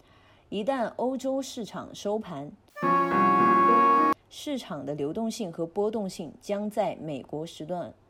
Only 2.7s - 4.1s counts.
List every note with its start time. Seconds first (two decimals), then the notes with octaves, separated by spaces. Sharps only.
2.76 D5
2.82 F3 C#4 C#5
3.11 C2
3.39 A#2
3.68 A#3
3.97 D#4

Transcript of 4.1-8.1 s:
市场的流动性和波动性将在美国时段